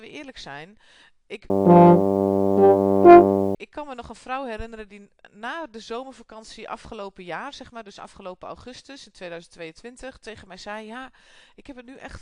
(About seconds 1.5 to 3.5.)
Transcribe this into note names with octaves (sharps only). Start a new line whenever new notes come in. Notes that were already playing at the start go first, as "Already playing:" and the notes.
Already playing: G2
F3
G3
F4